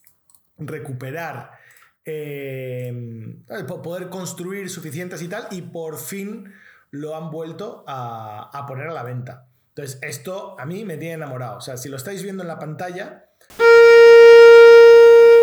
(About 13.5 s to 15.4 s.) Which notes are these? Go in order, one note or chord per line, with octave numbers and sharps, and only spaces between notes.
A#4